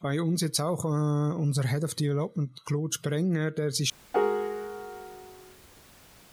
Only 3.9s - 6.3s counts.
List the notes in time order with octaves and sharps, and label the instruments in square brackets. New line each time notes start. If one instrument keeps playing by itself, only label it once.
[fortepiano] G#3 F#4 G#4 A#4 F#5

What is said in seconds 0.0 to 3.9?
bei uns jetzt auch äh, unser Head of Development, Claude Sprenger, der sich